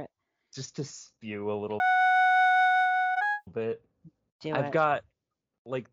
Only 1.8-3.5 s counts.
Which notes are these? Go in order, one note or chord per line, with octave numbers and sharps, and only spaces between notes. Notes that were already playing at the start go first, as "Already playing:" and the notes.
Already playing: F#5
F#5
G#5